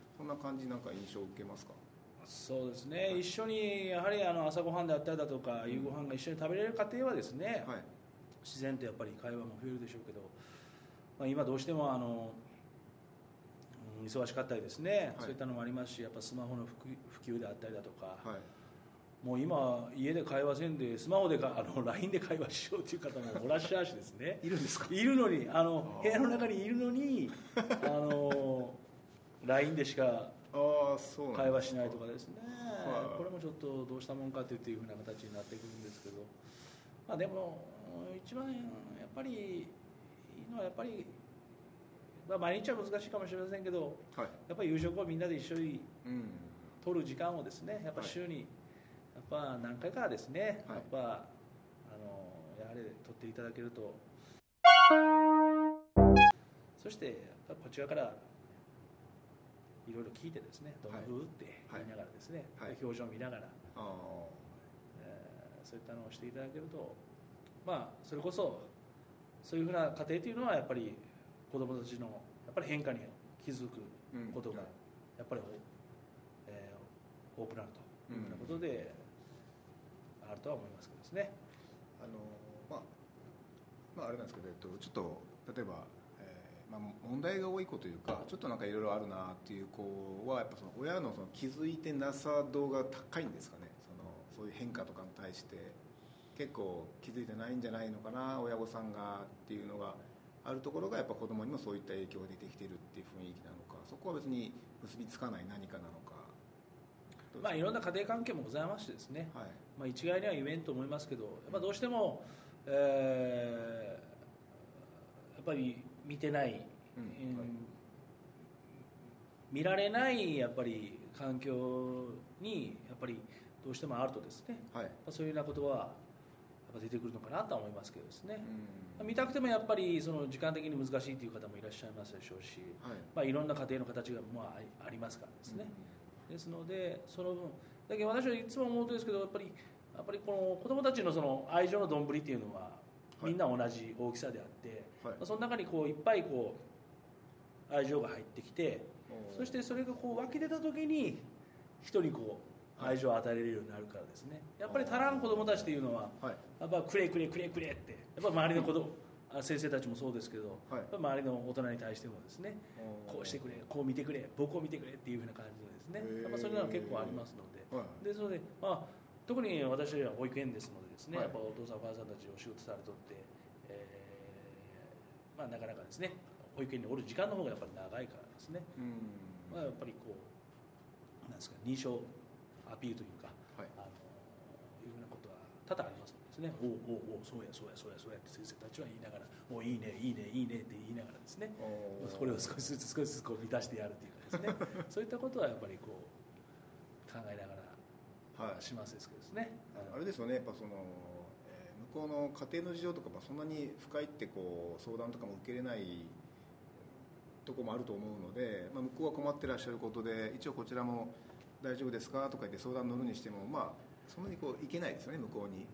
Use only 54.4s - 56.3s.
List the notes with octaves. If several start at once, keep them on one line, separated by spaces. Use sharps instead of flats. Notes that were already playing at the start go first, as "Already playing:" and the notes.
F5 F#5 C#6 F6 F#6
D#4
C2 G2
G#5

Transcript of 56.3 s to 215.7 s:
そしてやっぱこちらからいろいろ聞いてですねどんなふうって言いながらですね、はい。表情を見ながら、あえーそういったのをしていただけるとまあそれこそそういうふうな家庭というのはやっぱり子どもたちのやっぱり変化に気づくことがうんやっぱり、えー多くなるというふうなことで、あるとは思いますけどですね。あのまあまああれなんですけど、えっと、ちょっと例えば、えーまあ、問題が多い子というかちょっとなんかいろいろあるなっていう子はやっぱその親のその気づいてなさ度が高いんですかね。そのそういう変化とかに対して結構気づいてないんじゃないのかな親御さんがっていうのがあるところがやっぱ子供にもそういった影響が出てきてるっていう雰囲気なのかそこは別に結びつかない何かなのかまあ、いろんな家庭関係もございましてですね、はい。まあ、一概には言えんと思いますけどやっぱどうしても、えーやっぱり見てない、うん。うんはい。見られないやっぱり環境にやっぱりどうしてもあるとですね、はい。まあ、そういうようなことはやっぱ出てくるのかなとは思いますけどですね、うん。見たくてもやっぱりその時間的に難しいという方もいらっしゃいますでしょうし、はい。まあ、いろんな家庭の形がまあありますからですね、ですのでその分だけど私はいつも思うとですけどやっぱりやっぱりこの子供たちのその愛情の丼っていうのははい。みんな同じ大きさであって、はい。まあその中にこういっぱいこう愛情が入ってきてそしてそれがこう湧き出た時に人にこう愛情を与えれるようになるからですね。やっぱり足らん子供たちっていうのははい。やっぱくれくれくれくれってやっぱ周りの子供あ先生たちもそうですけど、はい。周りの大人に対してもですねこうしてくれこう見てくれ僕を見てくれっていうふうな感じでですねやっぱそれなの結構ありますので、はい。ですので、まあ、特に私は保育園ですのでですね、はい。やっぱお父さんお母さんたちお仕事されとって、えーまあ、なかなかですね保育園におる時間の方がやっぱり長いからですね、うん。まあ、やっぱりこうなんですか認証アピールというか、はい。あのいうふうなことは多々ありますのでですね。おうおうおうそうやそうやそうやそうやって先生たちは言いながらおういいねいいねいいねって言いながらですね。これを少しずつ少しずつこう満たしてやるというかですね。そういったことはやっぱりこう考えながらはい。しますですけどですね、あれですよね。やっぱその、えー向こうの家庭の事情とか、まあ、そんなに深いってこう相談とかも受けれないとこもあると思うので、まあ、向こうは困ってらっしゃることで一応こちらも大丈夫ですかとか言って相談乗るにしてもまあそんなにこういけないですよね向こうに。